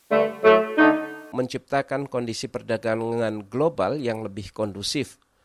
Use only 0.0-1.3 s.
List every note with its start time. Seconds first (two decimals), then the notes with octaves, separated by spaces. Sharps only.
0.11 G2 D3 A3
0.43 A2 F#3 A3
0.77 D3 A3 D#4